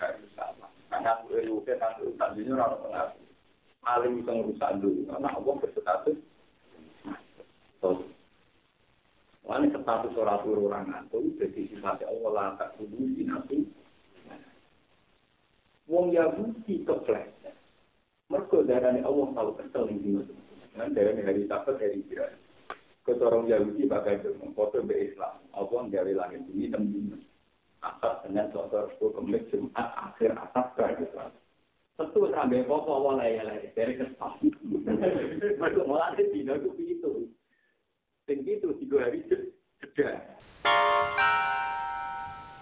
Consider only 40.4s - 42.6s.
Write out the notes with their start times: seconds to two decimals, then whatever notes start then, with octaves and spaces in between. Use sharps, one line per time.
40.65 G#4 D5 F5 A#5 C6 C#6
41.18 G5 A#5 E6 F#6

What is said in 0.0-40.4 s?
kayak susah. Karena aku itu kan urusan dunia orang pengaruh. Paling bisa ngurusan dunia, karena Allah berstatus. Wani status orang turu orang ngantuk, jadi sifatnya Allah lah tak kudu sinatu. wong Yahudi kepleset. Mergo darane Allah tahu kesel di sini. Dan darahnya hari Sabat, hari Jirat. Ketorong Yahudi bakal mengkotor be Islam. Allah dari langit bumi dan bumi. Atas dengan sosok itu kemik Jumat akhir atas terakhir. Tentu sampai pokok Allah layak-layak dari kesempatan. Mereka mulai di dunia itu begitu. Tinggi itu tiga hari sudah.